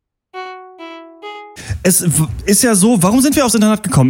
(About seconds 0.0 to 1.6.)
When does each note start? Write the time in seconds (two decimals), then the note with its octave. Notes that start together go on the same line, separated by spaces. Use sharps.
0.34 F#4
0.79 E4
1.23 G#4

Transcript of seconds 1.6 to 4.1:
es ist ja so, warum sind wir aufs Internat gekommen?